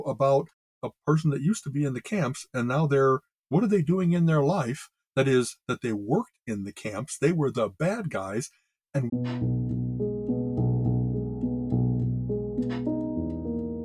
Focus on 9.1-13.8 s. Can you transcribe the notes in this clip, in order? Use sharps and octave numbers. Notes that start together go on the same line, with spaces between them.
B2
B1
B1
G#3
B2
B1
B1
G#3
B2
B1
B1
G#3
B2
D#4
E2
A#3